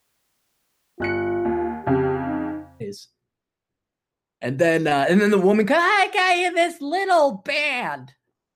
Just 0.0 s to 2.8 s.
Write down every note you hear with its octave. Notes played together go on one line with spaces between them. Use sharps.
G1 F4 F#6 C#7
D#2
F2 C#3 G4
D#4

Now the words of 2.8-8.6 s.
is and then uh, and then the woman, I got you this little band.